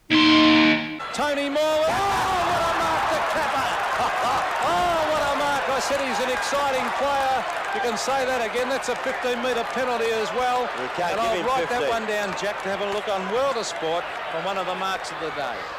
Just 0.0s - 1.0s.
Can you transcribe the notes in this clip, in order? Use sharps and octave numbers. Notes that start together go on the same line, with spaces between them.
D#2 D#4 C6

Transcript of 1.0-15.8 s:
Tony Moore. Oh, what a mark to Capper. oh, what a mark. I said he's an exciting player. You can say that again. That's a 15 metre penalty as well. We can't and give I'll him write that one down, Jack, to have a look on World of Sport from one of the marks of the day.